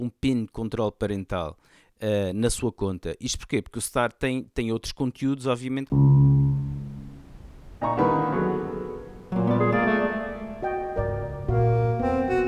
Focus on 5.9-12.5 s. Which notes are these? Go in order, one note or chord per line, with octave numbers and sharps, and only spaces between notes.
C#2
A#2 D#4 A#5 C#6
D3 D#3 G3 A#3 B4
F#3 B3 G#4 A4
A#2 F#3 A#3
G3 B3 D5
G#4
G#3 A#3 D5
A3
F#4 D#5 G5
C#2 G#2 A#4 D5
G2 A#2 A#3 F#4 F5
E2 B3 C4
E1 F#4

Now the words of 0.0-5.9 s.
um PIN de controle parental. Uh, na sua conta. Isto porquê? Porque o Star tem, tem outros conteúdos, obviamente,